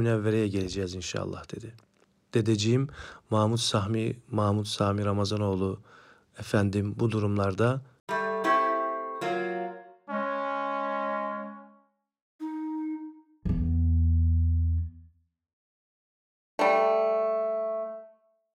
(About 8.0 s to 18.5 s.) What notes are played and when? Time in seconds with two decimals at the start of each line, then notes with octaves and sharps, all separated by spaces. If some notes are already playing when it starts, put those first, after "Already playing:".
8.09 G3 A3
8.44 A3 C4 E4 G4
9.21 F#3 A#3 F4
10.10 G#3 C#4
12.40 D#4
13.45 E2 B3
16.59 G3 A3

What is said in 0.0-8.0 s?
Münevvere'ye geleceğiz inşallah dedi. Dedeciğim Mahmut Sahmi, Mahmut Sami Ramazanoğlu efendim bu durumlarda